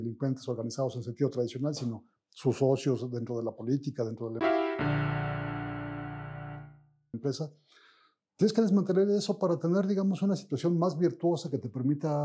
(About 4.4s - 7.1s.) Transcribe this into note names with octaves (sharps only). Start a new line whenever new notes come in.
E4 F#4 G4 E5 F5
A#1 D3